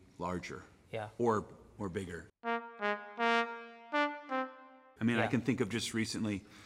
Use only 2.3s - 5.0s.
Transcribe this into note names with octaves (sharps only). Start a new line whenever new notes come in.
A#3
G#3
A#3
D4
C4